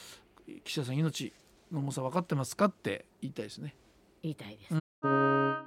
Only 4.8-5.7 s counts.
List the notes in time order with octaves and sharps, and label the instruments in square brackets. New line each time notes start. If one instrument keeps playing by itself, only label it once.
[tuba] C#3 [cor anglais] D#4